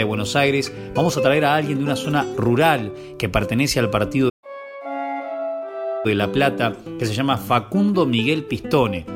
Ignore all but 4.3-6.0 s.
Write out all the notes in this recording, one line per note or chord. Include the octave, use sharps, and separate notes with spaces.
C#5
C#4 F5
E5
G4 E5